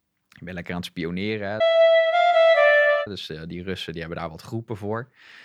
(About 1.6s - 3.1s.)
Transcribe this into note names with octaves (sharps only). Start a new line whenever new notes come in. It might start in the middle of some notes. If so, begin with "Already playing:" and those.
Already playing: E5
F5
E5
D5